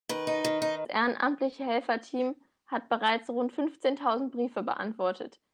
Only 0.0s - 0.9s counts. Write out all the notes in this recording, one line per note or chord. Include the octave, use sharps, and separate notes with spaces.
D#3 B4
D#4
D#3
D#4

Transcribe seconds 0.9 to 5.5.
ehrenamtliche Helferteam hat bereits rund 15.000 Briefe beantwortet,